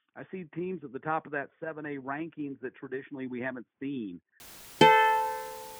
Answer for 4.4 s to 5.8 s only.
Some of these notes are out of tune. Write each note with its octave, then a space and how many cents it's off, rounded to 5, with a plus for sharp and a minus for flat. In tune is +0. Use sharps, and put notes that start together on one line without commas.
A4 +0 C5 -25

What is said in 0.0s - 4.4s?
I see teams at the top of that 7A rankings that traditionally we haven't seen